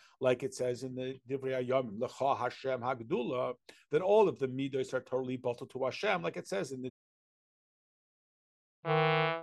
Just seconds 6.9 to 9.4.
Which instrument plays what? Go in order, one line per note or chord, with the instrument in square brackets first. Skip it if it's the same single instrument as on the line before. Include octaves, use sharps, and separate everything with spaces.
[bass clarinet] D#3 [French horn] E3